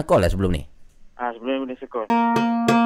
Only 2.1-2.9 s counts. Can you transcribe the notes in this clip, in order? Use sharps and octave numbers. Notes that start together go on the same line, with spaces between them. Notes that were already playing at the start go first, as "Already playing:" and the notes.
Already playing: A#3 A#4
A#3
A#3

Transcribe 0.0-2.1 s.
call lah sebelum ni. Ah sebelum benda sekolah.